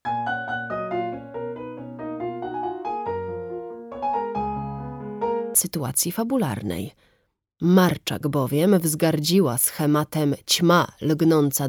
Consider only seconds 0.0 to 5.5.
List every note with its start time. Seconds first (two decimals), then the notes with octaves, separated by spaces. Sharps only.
0.05 A#2 G#5 G#6
0.26 C#4 F#5 F#6
0.48 A#2 F#5 F#6
0.70 F#3 D#5 D#6
0.91 A#2 F4 F5
1.12 C#4 C#5
1.34 B2 A#4
1.55 D#4 B4
1.77 B2 C#4 C#5
1.98 A#3 D#4 D#5
2.20 B2 F4 F5
2.42 D#4 F#4 F#5
2.54 G#5
2.63 F4 F#4 F#5
2.84 A#3 G#4 G#5
3.06 F#2 A#4 A#5
3.28 F3
3.50 F4
3.70 A#3
3.92 B3 C#5 C#6
4.02 G#5
4.13 G#3 A#4 A#5
4.35 C#2 G#4 G#5
4.56 C#3
4.78 B3
5.00 G#3
5.21 A#3 A#4 A#5